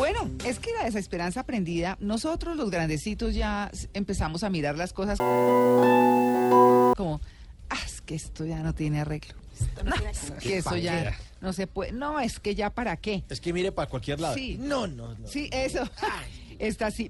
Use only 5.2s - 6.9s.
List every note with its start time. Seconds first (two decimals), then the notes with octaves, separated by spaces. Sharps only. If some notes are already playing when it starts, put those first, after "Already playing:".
Already playing: B2 D5 F5 A5 B5
5.30 B3
5.47 B3 B5
5.65 B2
5.78 B2 G#5 A5
5.99 B3
6.17 B3
6.35 B2
6.51 B2 B5
6.69 B3